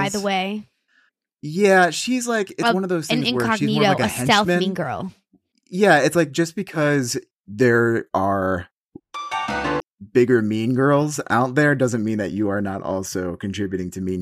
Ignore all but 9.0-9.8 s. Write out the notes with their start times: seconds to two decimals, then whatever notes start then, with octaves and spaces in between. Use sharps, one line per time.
9.14 D6
9.31 F#5 G5 A5 A#5 D6 G6
9.48 C#2 D#4 B4 D5
9.64 D3 B3 C#4 F4 G#4 A4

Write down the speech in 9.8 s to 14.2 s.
bigger mean girls out there doesn't mean that you are not also contributing to mean